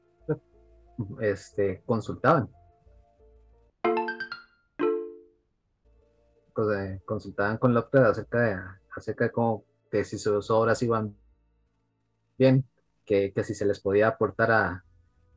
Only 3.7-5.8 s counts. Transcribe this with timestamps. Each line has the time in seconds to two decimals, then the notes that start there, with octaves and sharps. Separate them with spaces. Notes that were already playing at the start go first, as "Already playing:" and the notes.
3.84 A#3 F4 A4 F5
3.97 A5
4.08 G6
4.20 G6
4.32 F6
4.79 D4 F4 A4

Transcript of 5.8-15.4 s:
consultaban con Lovecraft acerca de, acerca de cómo que si sus obras iban bien, que, si se les podía aportar a,